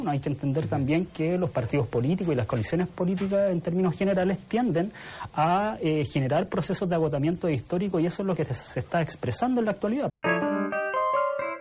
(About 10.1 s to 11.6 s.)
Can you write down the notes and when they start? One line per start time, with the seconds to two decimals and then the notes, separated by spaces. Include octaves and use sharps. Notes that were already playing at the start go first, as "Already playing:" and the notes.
10.24 F3 D#4 E4 A4 C#5 D5
10.42 G3 G#3 D4
10.72 G4 D#5
10.94 C5 D#5 C6
11.13 C#5 D5 F6
11.39 E4 C5